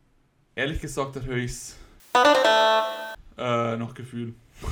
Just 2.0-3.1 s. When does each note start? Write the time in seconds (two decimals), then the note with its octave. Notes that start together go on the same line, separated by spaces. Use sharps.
2.15 B3
2.25 D4
2.35 C4
2.45 A3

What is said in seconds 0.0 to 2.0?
Ehrlich gesagt erhöhe ich es